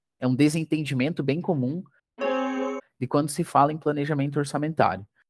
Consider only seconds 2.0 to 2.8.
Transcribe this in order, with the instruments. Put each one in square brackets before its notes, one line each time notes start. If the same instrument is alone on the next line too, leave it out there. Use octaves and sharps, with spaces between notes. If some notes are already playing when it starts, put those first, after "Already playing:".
[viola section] C4 G#4 [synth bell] C#5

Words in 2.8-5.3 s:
de quando se fala em planejamento orçamentário.